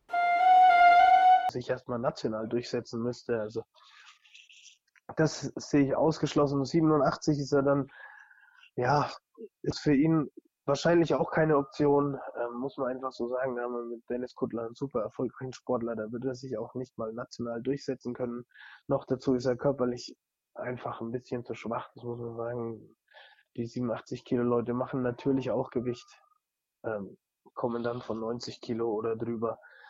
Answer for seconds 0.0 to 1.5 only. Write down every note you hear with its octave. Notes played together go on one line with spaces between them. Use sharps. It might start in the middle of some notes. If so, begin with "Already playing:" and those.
F5
F#5
F5
F#5